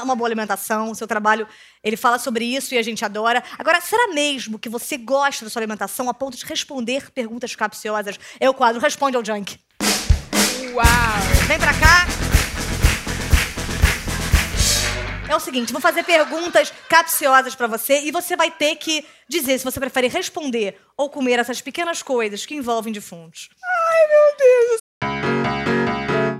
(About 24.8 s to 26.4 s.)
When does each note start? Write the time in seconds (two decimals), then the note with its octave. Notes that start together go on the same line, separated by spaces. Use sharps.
25.02 C#2
25.23 C#3 F#3 A#3
25.44 C#2
25.66 C#3 F#3 A#3
25.87 C#2
26.08 C#3 F#3 A3